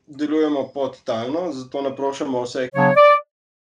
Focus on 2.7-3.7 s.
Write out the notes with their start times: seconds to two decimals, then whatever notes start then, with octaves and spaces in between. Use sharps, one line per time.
2.74 C#3 F#3 B3 D4 C#5
2.95 D5